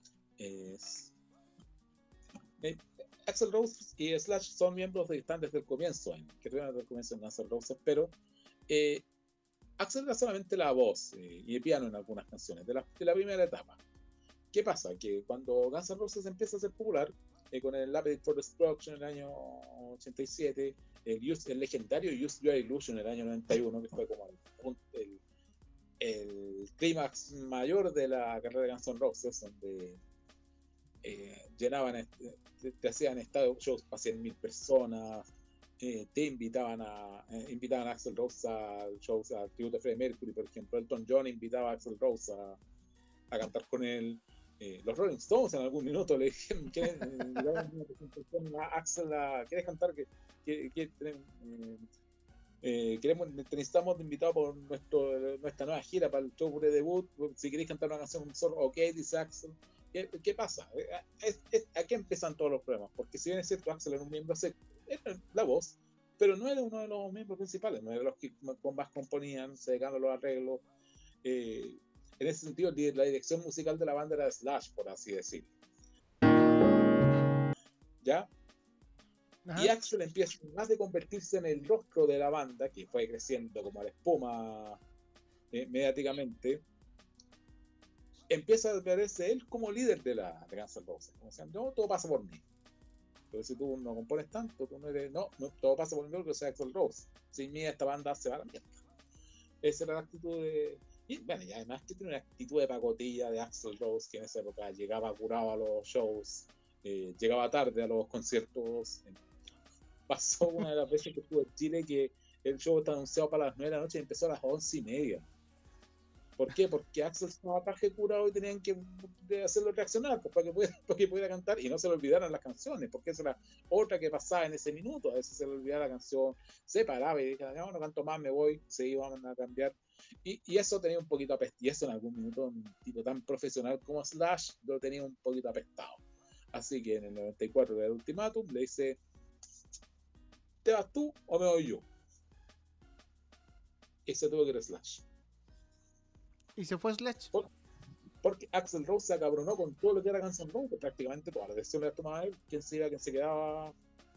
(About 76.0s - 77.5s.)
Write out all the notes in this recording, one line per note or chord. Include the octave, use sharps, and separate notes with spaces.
A#2 D#3
G#3 C#4 G#4 C#5
C#3